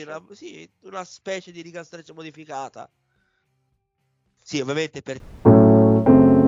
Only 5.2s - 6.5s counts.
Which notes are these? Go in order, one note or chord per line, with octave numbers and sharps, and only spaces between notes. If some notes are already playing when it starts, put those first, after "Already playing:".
A2 F#3 A3 C#4
F#2 C#3 A3 C4